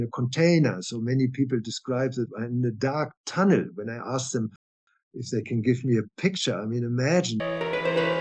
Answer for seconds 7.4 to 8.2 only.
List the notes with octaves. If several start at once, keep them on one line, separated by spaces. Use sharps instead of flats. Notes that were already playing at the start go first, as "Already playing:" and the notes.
Already playing: E3 C#5 D#5
A#4
B4
E3 C5
B4 C#5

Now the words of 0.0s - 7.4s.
a container. So many people describe it in a dark tunnel. When I ask them if they can give me a picture, I mean, imagine